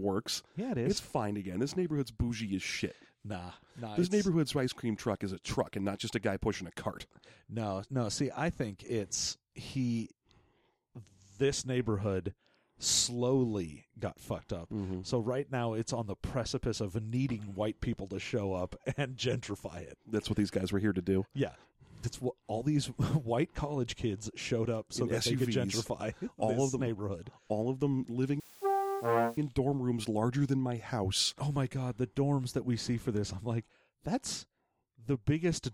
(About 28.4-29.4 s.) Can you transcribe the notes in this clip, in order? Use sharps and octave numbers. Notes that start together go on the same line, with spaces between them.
G4
A#2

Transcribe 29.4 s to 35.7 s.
in dorm rooms larger than my house. Oh my god, the dorms that we see for this. I'm like, that's the biggest